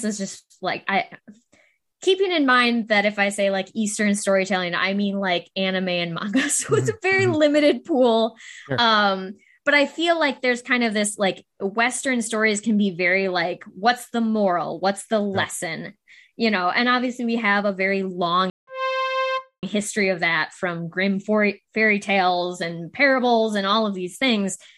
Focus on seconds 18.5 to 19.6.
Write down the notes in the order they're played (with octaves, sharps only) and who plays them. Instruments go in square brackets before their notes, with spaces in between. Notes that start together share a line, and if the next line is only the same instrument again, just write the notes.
[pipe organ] C5